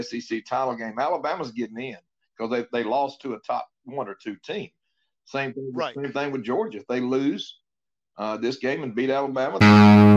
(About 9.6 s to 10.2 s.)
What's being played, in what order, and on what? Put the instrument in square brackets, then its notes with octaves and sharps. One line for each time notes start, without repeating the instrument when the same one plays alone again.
[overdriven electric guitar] G#2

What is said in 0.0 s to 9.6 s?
SEC title game. Alabama's getting in because they, they lost to a top one or two team. Same thing, right. same thing with Georgia. If they lose uh, this game and beat Alabama,